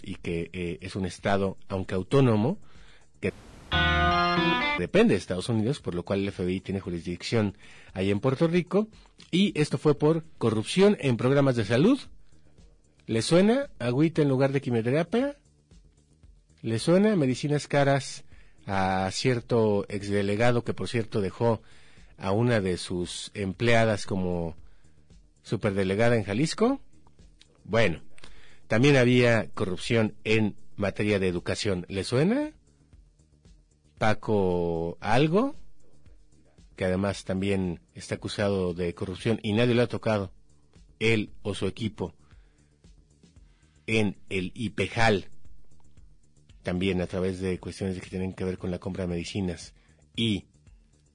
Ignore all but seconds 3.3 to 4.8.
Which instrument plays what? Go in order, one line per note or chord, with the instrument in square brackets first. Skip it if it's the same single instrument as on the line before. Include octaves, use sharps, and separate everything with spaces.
[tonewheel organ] D#2 F#5 [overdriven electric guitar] F3
[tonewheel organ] G#5 C6 F6
[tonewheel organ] E3 F3 [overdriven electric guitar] B3
[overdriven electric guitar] D4 [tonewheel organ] A5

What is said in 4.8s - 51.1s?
depende de Estados Unidos, por lo cual el FBI tiene jurisdicción ahí en Puerto Rico. Y esto fue por corrupción en programas de salud, ¿Le suena agüita en lugar de quimioterapia? ¿Le suena medicinas caras a cierto exdelegado que por cierto dejó a una de sus empleadas como superdelegada en Jalisco? Bueno, también había corrupción en materia de educación. ¿Le suena? Paco Algo, que además también está acusado de corrupción y nadie lo ha tocado, él o su equipo en el IPEJAL, también a través de cuestiones que tienen que ver con la compra de medicinas, y